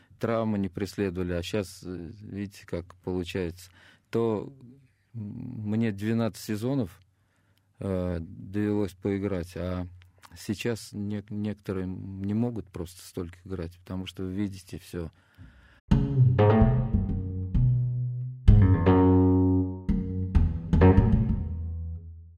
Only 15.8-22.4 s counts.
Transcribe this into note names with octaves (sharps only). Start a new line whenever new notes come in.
C#3
F#2
G#2
A2
B2
A2
F#2
F#2
B2
G#2
F#2
E2
F#2
F#2
E2
E2
F#2
A2
A2
E2